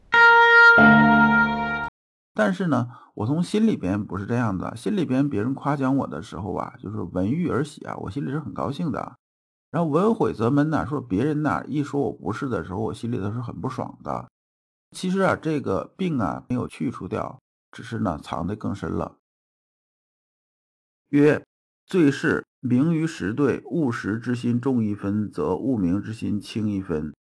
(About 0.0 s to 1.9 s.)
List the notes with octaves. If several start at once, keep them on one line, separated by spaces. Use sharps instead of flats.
A#4
D2 A3 F5